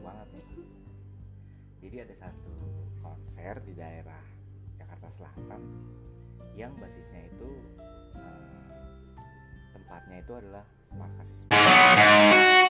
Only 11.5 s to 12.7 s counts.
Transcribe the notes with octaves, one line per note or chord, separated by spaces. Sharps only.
G#2 G#3
F#3 B3
G#2
F#4